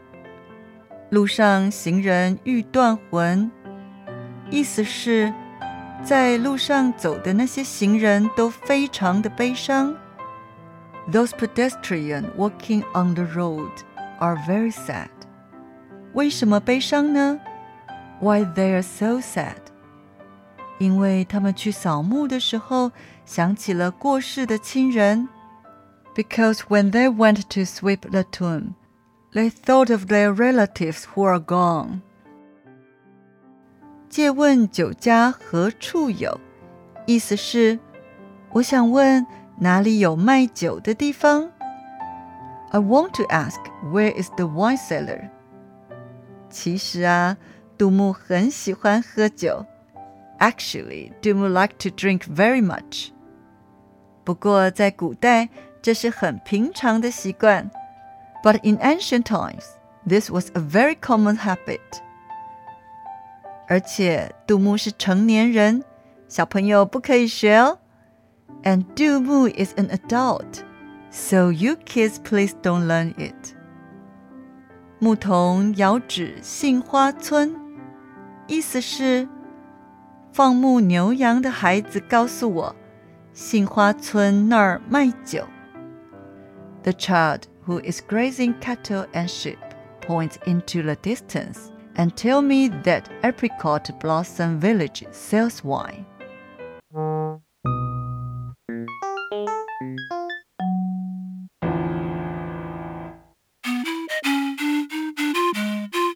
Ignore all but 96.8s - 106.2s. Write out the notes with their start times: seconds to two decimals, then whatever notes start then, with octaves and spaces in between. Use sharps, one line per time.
96.93 D#3
97.64 C2 B2 D#6
98.69 A#2
98.88 C#6
99.02 G4
99.17 F6
99.32 G#3
99.47 A4
99.68 A5
99.81 C3
99.98 G#6
100.11 F4
100.30 A6
100.60 F#3
101.62 A1 E2 D3 F3
103.65 B3
103.85 E4
104.09 D#5
104.24 C#4
104.59 D4
104.91 D#4
105.17 D4
105.34 F4
105.54 G#3
105.93 F4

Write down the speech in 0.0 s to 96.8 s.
路上行人欲断魂，意思是，在路上走的那些行人都非常的悲伤。Those pedestrians walking on the road are very sad. 为什么悲伤呢？Why they are so sad? 因为他们去扫墓的时候想起了过世的亲人。because when they went to sweep the tomb, they thought of their relatives who are gone. 借问酒家何处有？意思是，我想问哪里有卖酒的地方。I want to ask where is the wine seller。其实啊，杜牧很喜欢喝酒。Actually, Du Mu liked to drink very much。不过在古代，这是很平常的习惯。But in ancient times, this was a very common habit. 而且杜牧是成年人，小朋友不可以学哦。And Dumu is an adult, so you kids please don't learn it. 牧童遥指杏花村，意思是。放牧牛羊的孩子告诉我，杏花村那儿卖酒。The child who is grazing cattle and sheep points into the distance and tell me that Apricot Blossom Village sells wine.